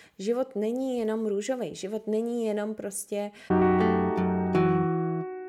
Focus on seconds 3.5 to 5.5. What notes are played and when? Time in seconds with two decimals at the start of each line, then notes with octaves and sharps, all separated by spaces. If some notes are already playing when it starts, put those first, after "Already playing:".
Already playing: F#2 D#4 F#4 G4
3.62 F#4
3.79 A3 G4
4.17 F#2
4.55 E3 F#4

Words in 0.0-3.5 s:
Život není jenom růžový, život není jenom prostě